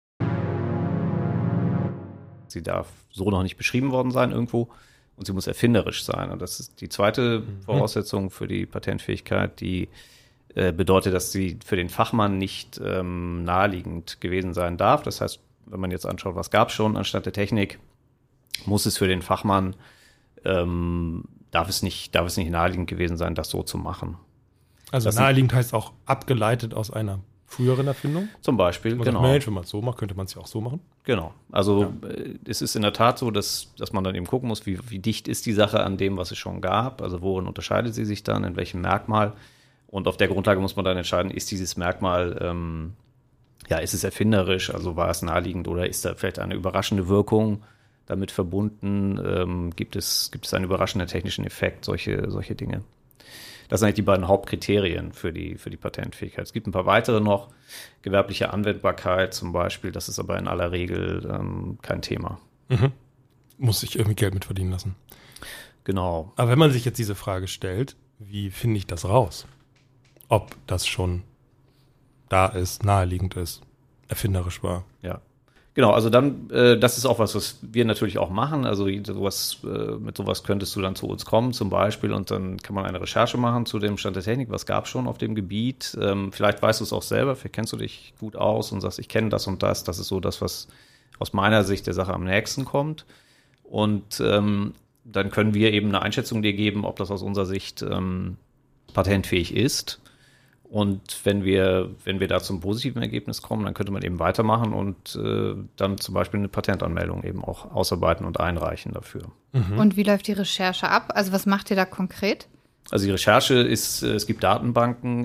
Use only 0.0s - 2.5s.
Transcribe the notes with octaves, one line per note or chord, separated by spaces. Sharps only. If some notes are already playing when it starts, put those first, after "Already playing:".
G2 A#2 C#3 E3 F3